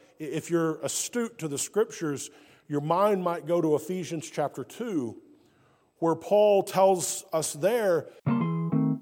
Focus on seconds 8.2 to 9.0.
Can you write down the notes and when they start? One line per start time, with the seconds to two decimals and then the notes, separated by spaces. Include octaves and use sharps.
8.26 C#3 G3 A#3 B4 A5 C6
8.40 E3 G#4 C6
8.72 D#3 A3 C4